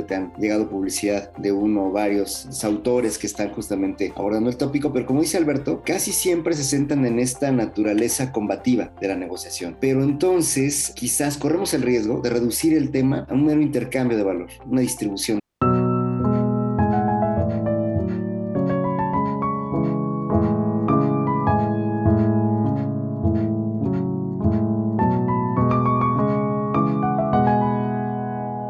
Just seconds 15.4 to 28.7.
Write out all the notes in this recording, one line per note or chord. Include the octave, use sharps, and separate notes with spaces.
B2 F#3 E6
B2 G#3
A2 G#3 G#5
F#5
G#5
E5
A2 E3 G#3 D5
D5
A2 F#3
C#3 F#3 C#5
C#5
B5
A5
C#3 G#3 B5
C#6
C#3 E3 G#3
A2 E3 G#3
C#3 E3 G#3 D6
B5
A2 E3 G#3 G#5
A2 G#3
C#3 G#3
A2 E3 G#3
C#3 F#3
A2 G#3
B2 F#3 A5
B5
B2 G#3 C#6
D6
C#6
C#6
C#3 G#3
C#3 E3 G#3 D6
F#5
E5
B2 G#3 F#5
G#5
B5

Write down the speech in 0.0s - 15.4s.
te han llegado publicidad de uno o varios autores que están justamente abordando el tópico. Pero como dice Alberto, casi siempre se centran en esta naturaleza combativa de la negociación. Pero entonces, quizás corremos el riesgo de reducir el tema a un mero intercambio cambio de valor, una distribución